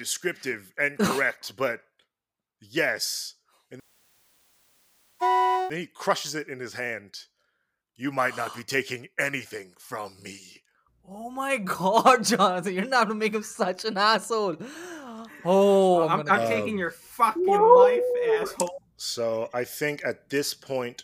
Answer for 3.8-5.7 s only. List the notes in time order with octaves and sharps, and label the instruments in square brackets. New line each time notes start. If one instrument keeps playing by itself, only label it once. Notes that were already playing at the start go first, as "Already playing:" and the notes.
[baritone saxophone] F#4 [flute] B5